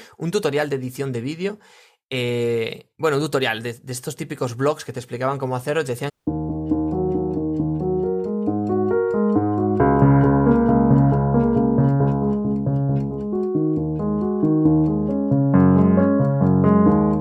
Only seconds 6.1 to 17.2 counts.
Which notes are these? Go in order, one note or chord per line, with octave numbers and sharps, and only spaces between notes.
D#2
D#3
D#2
F#3
D#2
D#3
D#2
F#3
A#4
G#3
G#2
F#4
A#4
G#3
G#2
F#4
C#2
C#3
C#2
A#3
C#2
C#3
C#2
A#3
C#2
C#3
C#2
G#3
C#2
C#3
C#2
G#3
F#4
D#3
D#2
G#3
F#4
D#3
D#2
G#3
C#4
C#3
F#2
G#3
C#4
C#3
F#2
G#3
D#2